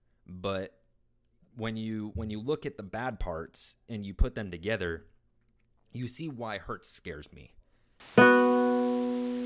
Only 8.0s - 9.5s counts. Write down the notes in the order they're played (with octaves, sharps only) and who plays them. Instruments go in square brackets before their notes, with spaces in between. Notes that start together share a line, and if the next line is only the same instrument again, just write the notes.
[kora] B3 F#4